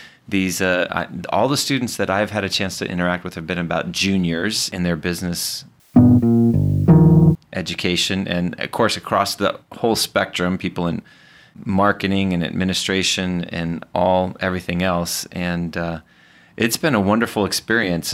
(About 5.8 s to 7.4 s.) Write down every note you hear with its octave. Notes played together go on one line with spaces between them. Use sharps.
G1 G2 A#2 B3
A#2
G1
G1 D2 D#3 F3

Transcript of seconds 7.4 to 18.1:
education, and of course across the whole spectrum, people in marketing and administration and all everything else, and uh, it's been a wonderful experience.